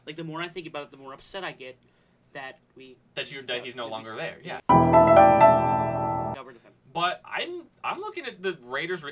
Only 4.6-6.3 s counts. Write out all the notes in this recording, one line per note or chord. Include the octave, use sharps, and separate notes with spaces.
E1 E2 E3 G5 B5
E5 A5
E5
D5 G5
E5 A5